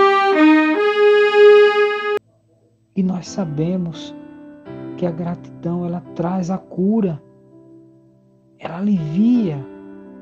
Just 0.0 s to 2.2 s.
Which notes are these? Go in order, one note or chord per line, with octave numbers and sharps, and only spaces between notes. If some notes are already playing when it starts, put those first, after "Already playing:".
Already playing: G4
D#4
G#4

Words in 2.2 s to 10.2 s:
E nós sabemos que a gratidão ela traz a cura, ela alivia